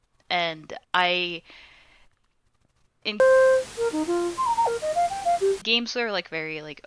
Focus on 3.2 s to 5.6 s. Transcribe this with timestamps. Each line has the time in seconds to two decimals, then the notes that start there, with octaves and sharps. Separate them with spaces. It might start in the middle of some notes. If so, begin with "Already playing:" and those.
Already playing: C5
3.78 A#4
3.92 D#4
4.07 F4
4.38 C6
4.46 A#5
4.57 A#5
4.66 A#4
4.82 D#5
4.95 F5
5.10 G5
5.25 F5
5.41 G4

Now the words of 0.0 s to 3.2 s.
and I in